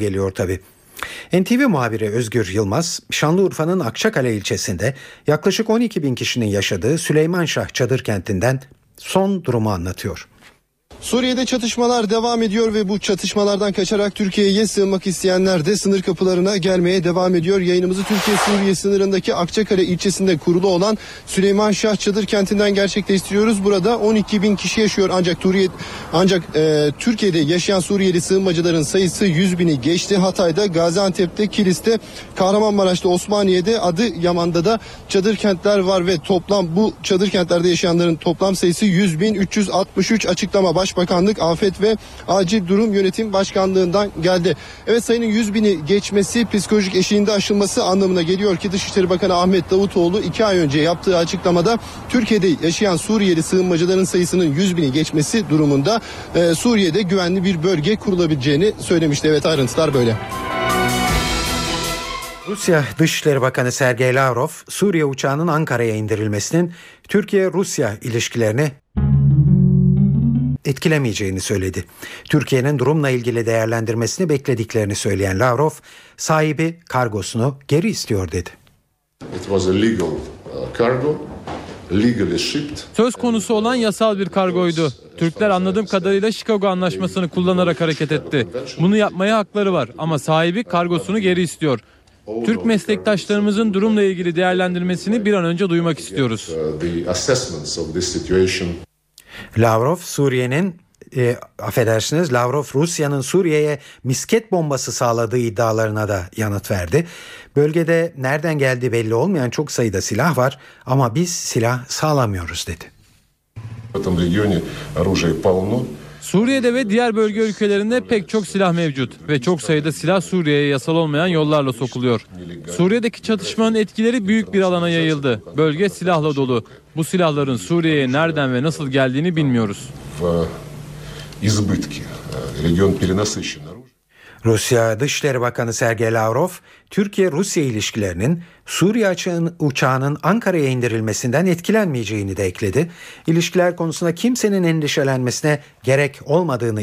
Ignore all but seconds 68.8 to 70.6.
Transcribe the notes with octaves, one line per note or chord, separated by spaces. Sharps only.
D2 C#3 G#3
G#3
D#3
F#3
G3
A3
A#3
B3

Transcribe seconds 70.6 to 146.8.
etkilemeyeceğini söyledi. Türkiye'nin durumla ilgili değerlendirmesini beklediklerini söyleyen Lavrov, sahibi kargosunu geri istiyor dedi. It was a legal uh, cargo. Söz konusu olan yasal bir kargoydu. Türkler anladığım kadarıyla Chicago Anlaşması'nı kullanarak hareket etti. Bunu yapmaya hakları var ama sahibi kargosunu geri istiyor. Türk meslektaşlarımızın durumla ilgili değerlendirmesini bir an önce duymak istiyoruz. Lavrov Suriye'nin e, affedersiniz Lavrov Rusya'nın Suriye'ye misket bombası sağladığı iddialarına da yanıt verdi. Bölgede nereden geldiği belli olmayan çok sayıda silah var ama biz silah sağlamıyoruz dedi. Suriye'de ve diğer bölge ülkelerinde pek çok silah mevcut ve çok sayıda silah Suriye'ye yasal olmayan yollarla sokuluyor. Suriye'deki çatışmanın etkileri büyük bir alana yayıldı. Bölge silahla dolu. Bu silahların Suriye'ye nereden ve nasıl geldiğini bilmiyoruz. Регион перенасыщен Rusya Dışişleri Bakanı Sergey Lavrov, Türkiye-Rusya ilişkilerinin Suriye uçağının Ankara'ya indirilmesinden etkilenmeyeceğini de ekledi. İlişkiler konusunda kimsenin endişelenmesine gerek olmadığını